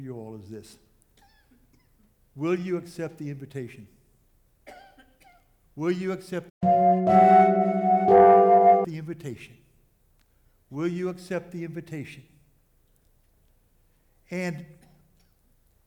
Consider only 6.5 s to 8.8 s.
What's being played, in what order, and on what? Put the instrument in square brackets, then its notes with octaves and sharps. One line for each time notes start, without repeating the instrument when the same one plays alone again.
[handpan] F#3 [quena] F5
[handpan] G3 E5 [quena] F#5
[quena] F#5
[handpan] G4 A4 B4 [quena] F5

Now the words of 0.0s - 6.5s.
you all is this Will you accept the invitation? Will you accept